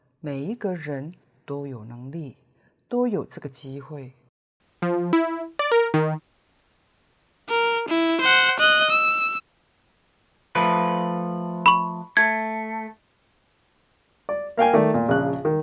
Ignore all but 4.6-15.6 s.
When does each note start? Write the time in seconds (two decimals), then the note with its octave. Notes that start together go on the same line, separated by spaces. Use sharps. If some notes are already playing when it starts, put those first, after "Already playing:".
4.82 F3
5.13 E4
5.59 D5
5.72 A#4
5.94 D#3
7.49 A#4
7.89 E4
8.21 C5 F#5
8.59 D#5 F#6
8.91 E6
10.55 F3 A3 B4
11.66 B5 C#6
12.17 A3 G#6
14.29 D5
14.57 A#3 F5 G5 G#5
14.73 D#3 A3 D5
14.94 A#2
15.09 A#1 C#3 F#6
15.45 D#3